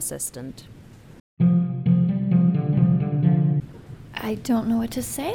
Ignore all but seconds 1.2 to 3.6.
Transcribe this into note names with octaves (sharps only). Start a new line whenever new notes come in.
C3 F3
C3 F3
G3
C3 F3
D3
G3
C3 F3
D3
D3 F3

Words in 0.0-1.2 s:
assistant.